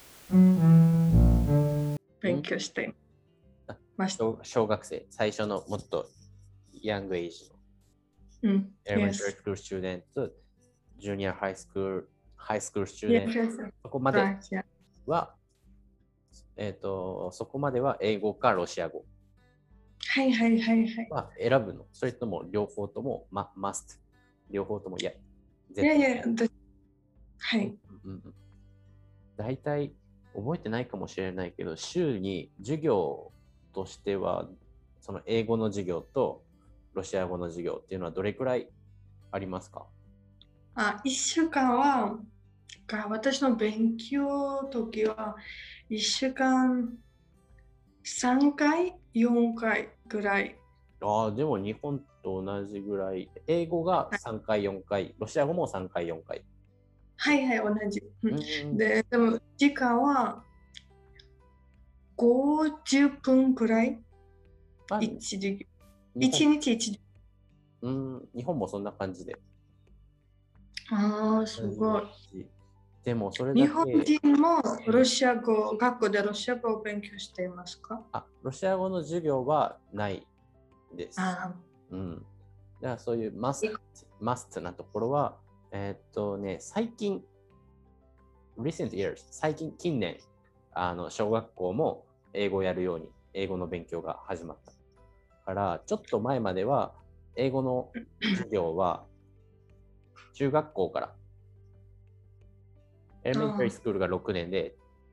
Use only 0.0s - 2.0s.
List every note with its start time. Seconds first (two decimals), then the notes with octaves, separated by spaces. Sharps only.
0.30 F#3
0.60 E3
1.10 A#1
1.49 D3